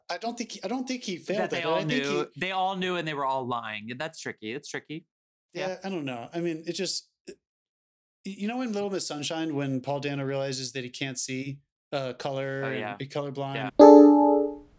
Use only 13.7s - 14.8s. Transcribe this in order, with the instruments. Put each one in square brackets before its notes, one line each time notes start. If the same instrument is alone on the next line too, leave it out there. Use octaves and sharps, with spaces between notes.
[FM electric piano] D4 G#4 A4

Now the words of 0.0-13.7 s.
I don't think he, I don't think he failed. that they it. I all think knew, he- they all knew, and they were all lying. That's tricky. It's tricky. yeah, I don't know. I mean, it just. You know, in Little Miss Sunshine, when Paul Dano realizes that he can't see uh, color Oh, and be colorblind Yeah.